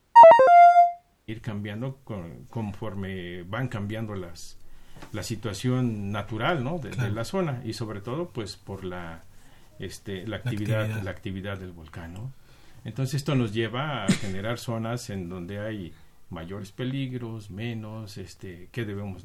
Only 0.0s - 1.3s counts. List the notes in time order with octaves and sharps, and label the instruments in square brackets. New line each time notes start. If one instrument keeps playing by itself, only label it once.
[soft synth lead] A#5
E5
A#5
C5
F5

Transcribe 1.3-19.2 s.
ir cambiando conforme van cambiando las la situación natural ¿no? de, la zona y sobre todo pues por la este la actividad la actividad, del volcán entonces esto nos lleva a generar zonas en donde hay mayores peligros menos este qué debemos